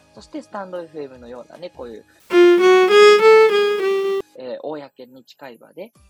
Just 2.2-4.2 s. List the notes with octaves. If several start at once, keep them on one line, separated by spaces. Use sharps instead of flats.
F4
F#4
G#4
A4
G#4
G4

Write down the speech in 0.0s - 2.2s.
そしてスタンド FM のようなね、こういう、